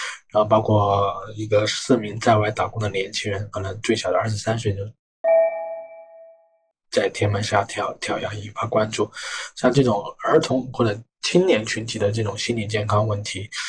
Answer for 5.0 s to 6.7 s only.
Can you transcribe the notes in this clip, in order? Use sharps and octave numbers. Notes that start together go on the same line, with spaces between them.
E5 G#5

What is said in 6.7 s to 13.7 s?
在天门下跳跳崖，引发关注。像这种儿童或者青年群体的这种心理健康问题，